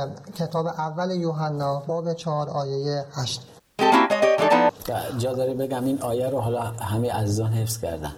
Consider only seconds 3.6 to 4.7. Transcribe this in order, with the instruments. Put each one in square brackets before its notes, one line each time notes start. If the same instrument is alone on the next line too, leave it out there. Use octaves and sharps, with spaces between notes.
[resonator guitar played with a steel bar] G#3 C4 G4 A4
A#3 C4 C#4 E4 F#4 G4
G#3 C#5 D#5
G4 C#5 D#5
E3 G#3 D4 D#4 A4
F3 B3 D#4 E4 D5 A5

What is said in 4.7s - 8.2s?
و جا داره بگم این آیه رو حالا همه عزیزان حفظ کردن.